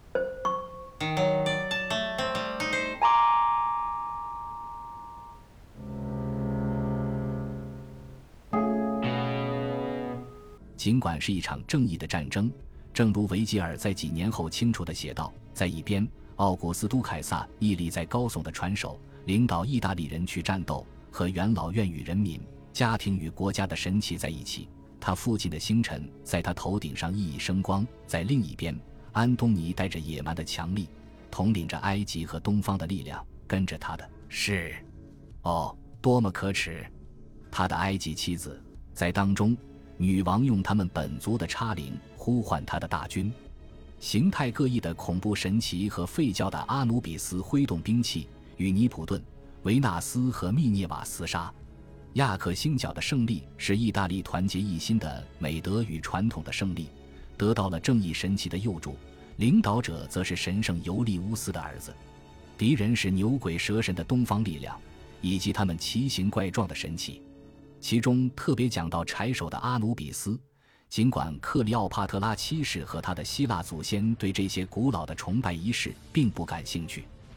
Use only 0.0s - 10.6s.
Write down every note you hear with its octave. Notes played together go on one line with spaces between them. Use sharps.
C5
C#6
D#3
F#3
D5
A5
A3
C4
G3
D#4
C5
G#5 A#5 C6 D6
C#2 C3
C#3 A3 G#4
B2